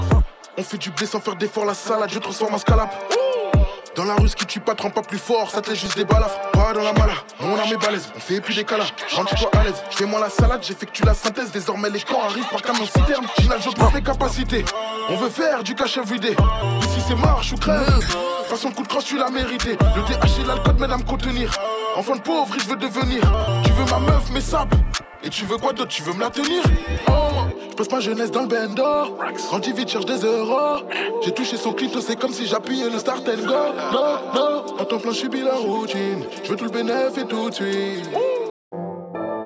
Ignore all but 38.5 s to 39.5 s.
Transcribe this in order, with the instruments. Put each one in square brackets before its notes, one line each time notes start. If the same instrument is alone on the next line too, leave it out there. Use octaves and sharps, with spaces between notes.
[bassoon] G2 [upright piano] F3
[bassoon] A2 [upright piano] A3 E4 A4 D5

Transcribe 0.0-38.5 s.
On fait du blé sans faire d'effort, la salade, je transforme en scalap. Dans la rue, ce qui tue pas, trempe pas plus fort, ça te laisse juste des balafres. Pas dans la mala, mon arme est balèze, on fait plus des calas. Rentre-toi à l'aise, fais moi la salade, j'effectue la synthèse. Désormais, les camps arrivent par camion citerne. Ginal, j'augmente mes capacités. On veut faire du cash everyday. Ici, c'est marche ou crève. Façon coup de crosse, tu l'as mérité. Le TH et l'alcool m'aident à me contenir. Enfant de pauvre, je veux devenir. Tu veux ma meuf, mes sables. Et tu veux quoi d'autre? Tu veux me la tenir? Oh, je passe ma jeunesse dans le bendo. Grandi vite, cherche des euros. J'ai touché son clito, c'est comme si j'appuyais le start and go. Non, non, en temps plein, subis la routine. Je veux tout le bénéfice et tout de suite.